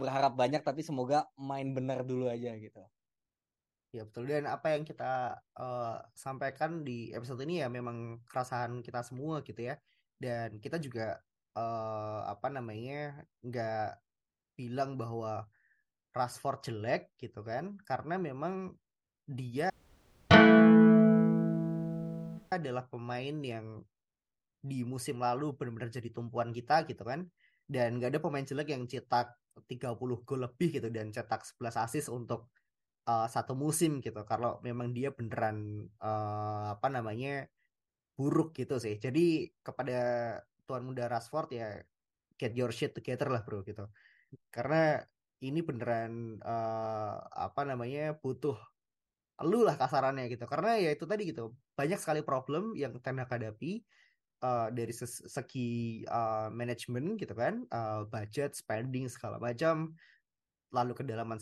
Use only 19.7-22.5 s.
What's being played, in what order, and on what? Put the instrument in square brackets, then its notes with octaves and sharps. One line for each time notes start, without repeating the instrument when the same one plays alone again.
[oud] E3 A3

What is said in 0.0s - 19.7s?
berharap banyak tapi semoga main benar dulu aja gitu. Ya betul. Dan apa yang kita eh, sampaikan di episode ini ya memang keresahan kita semua gitu ya. Dan kita juga eh, apa namanya nggak bilang bahwa Rashford jelek gitu kan. Karena memang dia